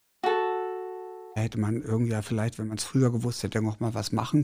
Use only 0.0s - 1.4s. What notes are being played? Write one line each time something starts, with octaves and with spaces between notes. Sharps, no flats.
F#4 A4